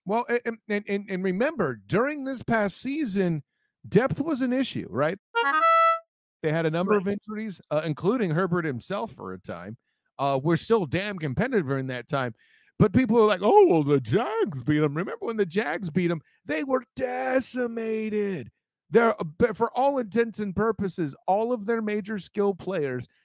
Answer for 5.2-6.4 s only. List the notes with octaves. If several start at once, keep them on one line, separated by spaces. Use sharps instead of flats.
A#4
C#4
D#4
E5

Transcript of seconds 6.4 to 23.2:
They had a number right. of injuries, uh, including Herbert himself for a time. Uh, we're still damn competitive during that time. But people are like, oh, well, the Jags beat them. Remember when the Jags beat them? They were decimated. They're, for all intents and purposes, all of their major skill players